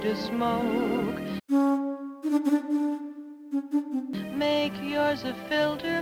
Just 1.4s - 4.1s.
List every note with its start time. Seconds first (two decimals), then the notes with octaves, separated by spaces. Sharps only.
1.50 C#4
2.23 D#4
2.30 D4
2.45 C#4
2.50 D4
2.71 D4
3.52 C#4
3.72 D4
3.92 C4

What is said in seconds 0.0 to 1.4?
to smoke.